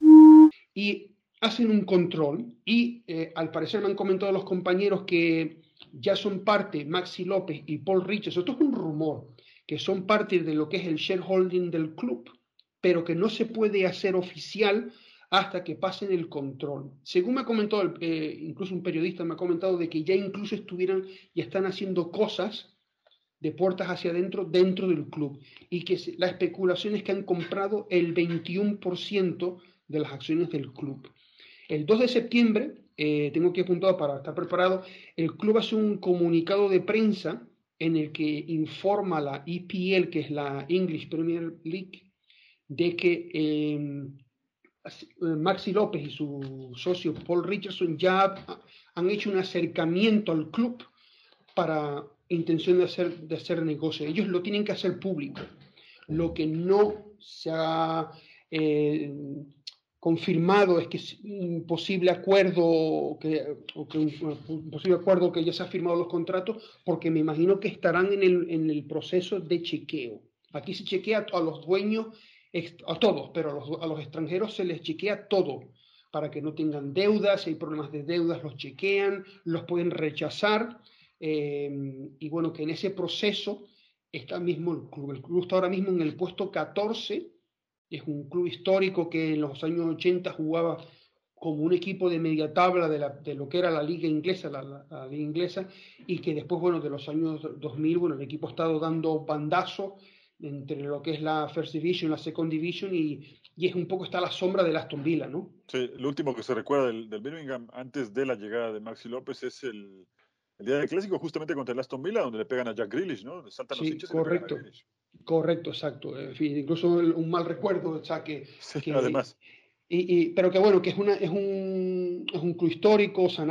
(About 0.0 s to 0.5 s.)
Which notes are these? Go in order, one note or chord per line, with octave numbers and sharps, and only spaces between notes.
D#4